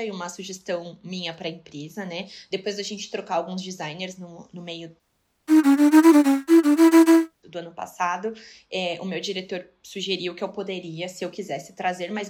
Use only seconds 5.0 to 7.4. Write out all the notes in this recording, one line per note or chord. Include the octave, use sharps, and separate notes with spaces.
D#4
C#4
D4
D#4
E4
D4
C#4
E4
D4
E4
E4
E4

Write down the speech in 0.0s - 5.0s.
e uma sugestão minha para a empresa, né? Depois da gente trocar alguns designers no, no meio